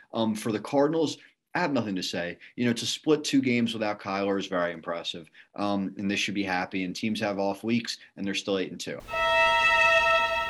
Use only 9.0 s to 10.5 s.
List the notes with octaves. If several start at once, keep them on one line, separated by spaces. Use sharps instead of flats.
E5 A#5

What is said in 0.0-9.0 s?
Um, for the Cardinals, I have nothing to say. You know, to split two games without Kyler is very impressive. Um, and they should be happy. And teams have off weeks and they're still eight and two.